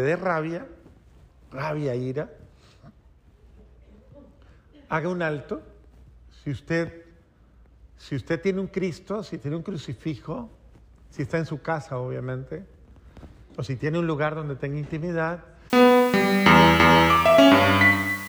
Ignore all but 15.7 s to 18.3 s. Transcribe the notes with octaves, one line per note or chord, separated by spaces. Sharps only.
B3
G3
E2
E2
D6
E5
C#4
G2
B6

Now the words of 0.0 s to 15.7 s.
dé rabia, rabia, ira, haga un alto. Si usted, si usted tiene un Cristo, si tiene un crucifijo, si está en su casa, obviamente, o si tiene un lugar donde tenga intimidad,